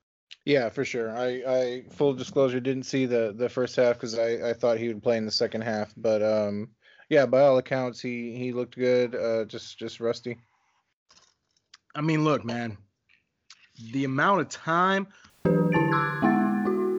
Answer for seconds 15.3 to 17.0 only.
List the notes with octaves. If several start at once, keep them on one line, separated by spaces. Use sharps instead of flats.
E3 F#3 D4 G4 B4
D3 E4 A5 A6 D7
C6 D6 E6 F#6 G#6
G#3 B3 E4 F#5 A6
E4 F#4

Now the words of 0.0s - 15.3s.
Yeah, for sure. I, I full disclosure didn't see the the first half because I, I thought he would play in the second half, but um, yeah, by all accounts he he looked good. Uh, just just rusty. I mean, look, man, the amount of time